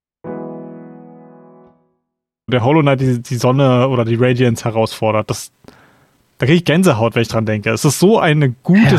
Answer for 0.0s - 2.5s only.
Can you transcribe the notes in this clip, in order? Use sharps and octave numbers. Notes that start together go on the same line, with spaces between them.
E3 F#3 G#3 B3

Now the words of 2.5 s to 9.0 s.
der Hollow Knight die, die Sonne oder die Radiance herausfordert, das, da kriege ich Gänsehaut, wenn ich dran denke. Es ist so eine gute ja.